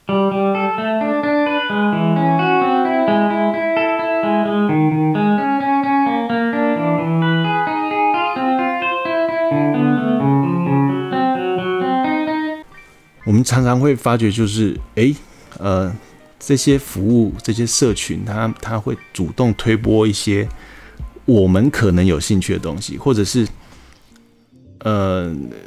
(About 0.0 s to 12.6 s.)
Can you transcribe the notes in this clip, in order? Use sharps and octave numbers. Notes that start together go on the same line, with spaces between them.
G3
G3
A4
A3
D4
D4
B4
G#3
E3
C#4
F#4
C4
E4
G#3
E4
E4
A4
E4
G#3
G#3
D#3
D#3
G#3
C#4
C#4
C#4
A#3
A#3
D4
E3
E3
B4
G#4
D#4
G#4
F4
C4
F4
C5
E4
E4
D3
B3
A3
C#3
F3
C#3
F#3
C4
F#3
F#3
C4
D#4
D#4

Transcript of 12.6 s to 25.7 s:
我们常常会发觉，就是诶、呃，这些服务、这些社群，它它会主动推播一些我们可能有兴趣的东西，或者是，呃，